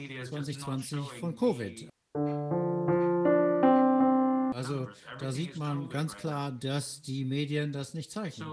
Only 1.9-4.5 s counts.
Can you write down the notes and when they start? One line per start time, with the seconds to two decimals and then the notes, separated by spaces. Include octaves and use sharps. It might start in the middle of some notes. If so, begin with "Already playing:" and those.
2.15 D3
2.51 F3
2.88 F3
3.25 D4
3.63 C4
4.00 C4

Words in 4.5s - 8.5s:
Also da sieht man ganz klar, dass die Medien das nicht zeigen.